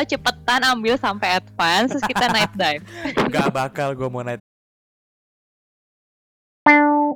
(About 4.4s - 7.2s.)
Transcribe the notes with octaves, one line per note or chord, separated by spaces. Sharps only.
D4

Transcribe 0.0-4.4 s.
cepetan ambil sampai advance terus kita night dive. Gak bakal gue mau night